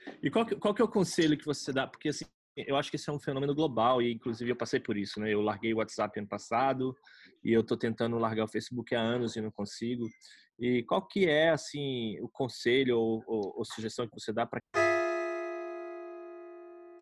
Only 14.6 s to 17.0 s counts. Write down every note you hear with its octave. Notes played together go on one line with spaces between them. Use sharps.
F4 G#4 E5 F5 B5